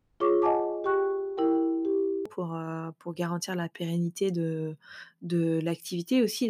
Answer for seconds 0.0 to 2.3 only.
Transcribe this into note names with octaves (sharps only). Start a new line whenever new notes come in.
F4 G#4 C#5 C#6 D6
D#5 F#5 G#5 A5 D6
G4 G5 C#6 F#6
E4 A#4 G5
G4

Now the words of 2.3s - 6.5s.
pour pour garantir la pérennité de de l'activité aussi.